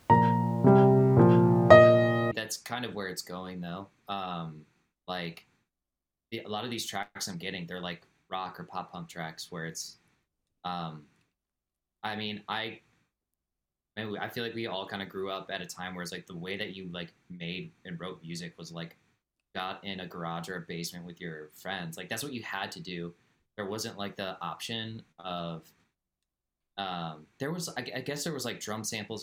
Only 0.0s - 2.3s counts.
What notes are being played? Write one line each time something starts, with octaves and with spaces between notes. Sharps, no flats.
A#2 F3 A#5
C3 G3
A#2 F3
A#2 D#5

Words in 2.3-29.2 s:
that's kind of where it's going, though. Um, like the, a lot of these tracks I'm getting, they're like rock or pop punk tracks where it's, um, I mean, I, I feel like we all kind of grew up at a time where it's like the way that you like made and wrote music was like got in a garage or a basement with your friends. Like that's what you had to do. There wasn't like the option of um, there was I, I, guess there was like drum samples